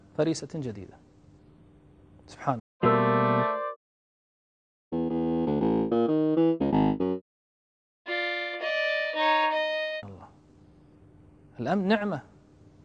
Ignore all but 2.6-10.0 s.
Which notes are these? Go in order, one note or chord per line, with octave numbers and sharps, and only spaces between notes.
B2 G3 A3 A#3 F#4 A#4 C5 D5
E2
E2
D2
A1
A#2
D#3
E3
C#2
G#1
F#2
F4 D5
D5 D#5
D#4 C#5
D#5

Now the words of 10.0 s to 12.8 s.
الله الأمن نعمة.